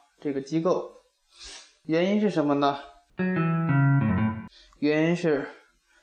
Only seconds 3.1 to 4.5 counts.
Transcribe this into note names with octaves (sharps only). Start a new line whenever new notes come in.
F#3
E3
C#3
A2
F#2
A2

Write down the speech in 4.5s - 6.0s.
原因是，